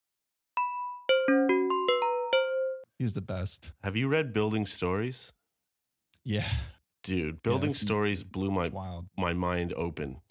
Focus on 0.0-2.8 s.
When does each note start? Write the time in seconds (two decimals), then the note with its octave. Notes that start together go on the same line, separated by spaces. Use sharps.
0.57 B5
1.09 C5
1.28 C#4
1.49 F#4
1.70 C6
1.88 B4
2.02 A#5
2.33 C5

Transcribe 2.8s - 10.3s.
he's the best Have you read Building Stories? yeah Dude, Building it's- Stories blew my wild my mind open.